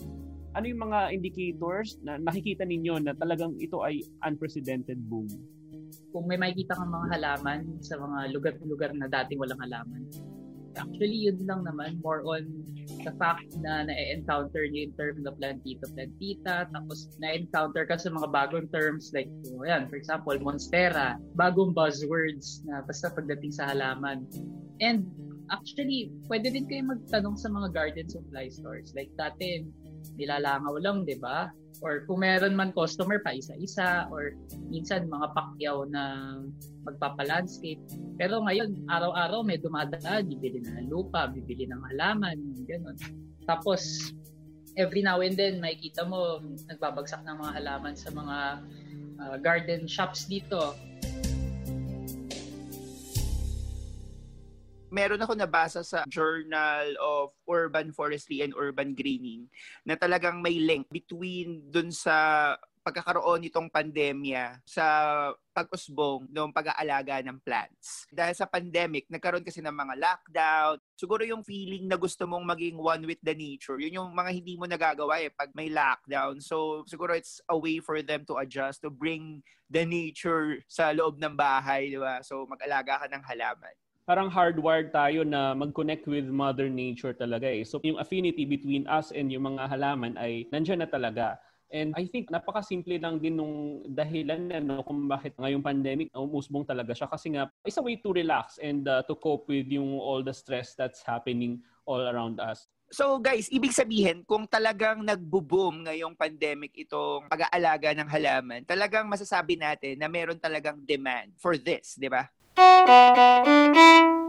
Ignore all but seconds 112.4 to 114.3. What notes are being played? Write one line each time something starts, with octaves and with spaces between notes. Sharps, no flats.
F#4
B3
B3
D4
E4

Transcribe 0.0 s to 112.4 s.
Ano yung mga indicators na nakikita ninyo na talagang ito ay unprecedented boom? Kung may makikita kang mga halaman sa mga lugar-lugar na dating walang halaman, Actually, yun lang naman. More on the fact na na-encounter niyo yung term na plantita, plantita. Tapos na-encounter ka sa mga bagong terms like, oh, yan, for example, monstera. Bagong buzzwords na basta pagdating sa halaman. And actually, pwede din kayo magtanong sa mga garden supply stores. Like dati, nilalangaw lang, di ba? Or kung meron man customer pa isa-isa or minsan mga pakyaw na magpapalandscape. Pero ngayon, araw-araw may dumadaan, bibili na ng lupa, bibili ng halaman, gano'n. Tapos, every now and then, makikita mo, nagbabagsak ng mga halaman sa mga uh, garden shops dito. Meron ako nabasa sa Journal of Urban Forestry and Urban Greening na talagang may link between dun sa pagkakaroon nitong pandemya sa pag-usbong ng pag-aalaga ng plants. Dahil sa pandemic, nagkaroon kasi ng mga lockdown. Siguro yung feeling na gusto mong maging one with the nature, yun yung mga hindi mo nagagawa eh pag may lockdown. So siguro it's a way for them to adjust, to bring the nature sa loob ng bahay, di ba? So mag-alaga ka ng halaman parang hardwired tayo na mag-connect with Mother Nature talaga eh. So yung affinity between us and yung mga halaman ay nandiyan na talaga. And I think napakasimple lang din nung dahilan na no, kung bakit ngayong pandemic umusbong talaga siya kasi nga it's a way to relax and uh, to cope with yung all the stress that's happening all around us. So guys, ibig sabihin, kung talagang nagbo-boom ngayong pandemic itong pag-aalaga ng halaman, talagang masasabi natin na meron talagang demand for this, di ba?